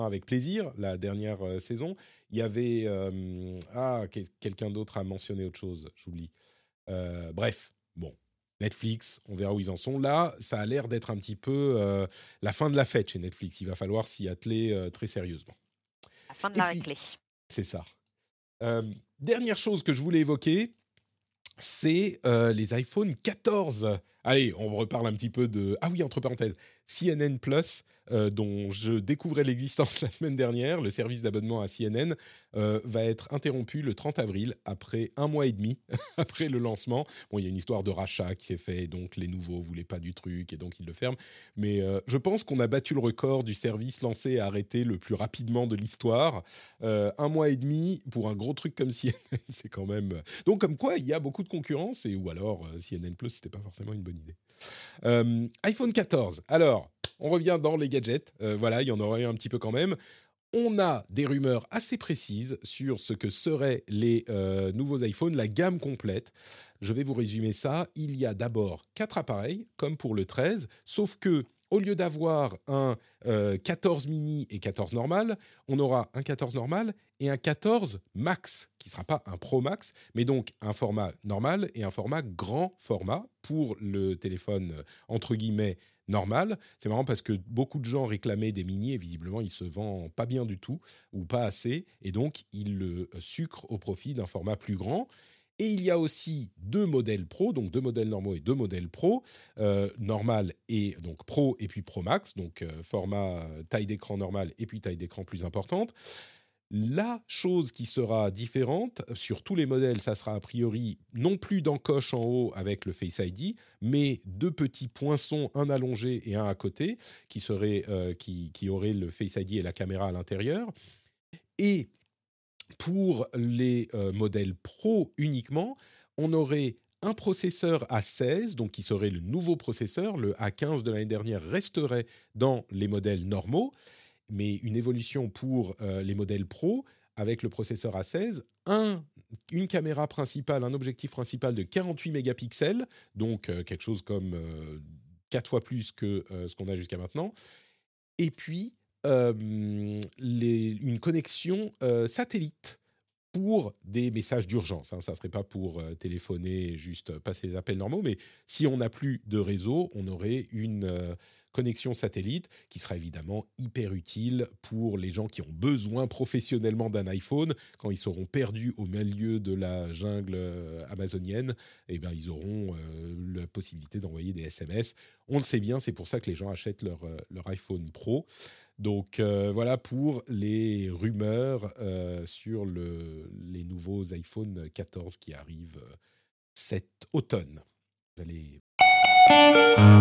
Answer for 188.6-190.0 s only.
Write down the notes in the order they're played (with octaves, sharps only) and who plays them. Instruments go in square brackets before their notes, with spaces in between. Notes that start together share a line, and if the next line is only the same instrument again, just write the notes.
[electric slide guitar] F#5
F#5
D4
A#4
G#2